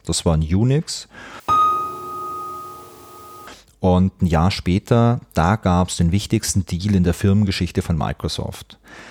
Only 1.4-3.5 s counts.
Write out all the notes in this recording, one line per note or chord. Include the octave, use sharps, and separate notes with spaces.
D#6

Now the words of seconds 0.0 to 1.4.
Das war ein Unix.